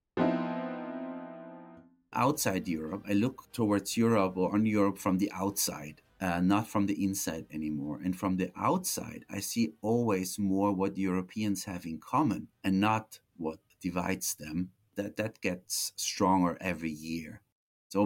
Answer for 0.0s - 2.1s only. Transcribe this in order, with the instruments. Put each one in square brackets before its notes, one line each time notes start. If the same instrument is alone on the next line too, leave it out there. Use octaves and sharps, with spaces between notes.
[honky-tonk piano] F3 B3 C4 D#4 E4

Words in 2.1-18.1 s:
outside Europe, I look towards Europe or on Europe from the outside. Uh, not from the inside anymore. And from the outside, I see always more what Europeans have in common and not what divides them that that gets stronger every year. So